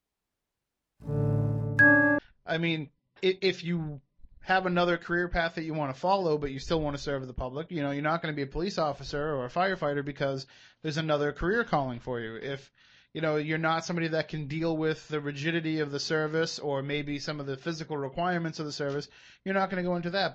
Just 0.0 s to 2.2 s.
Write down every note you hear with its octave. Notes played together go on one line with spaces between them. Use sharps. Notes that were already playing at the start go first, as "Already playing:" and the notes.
A1 D3
C#4 D4 G#6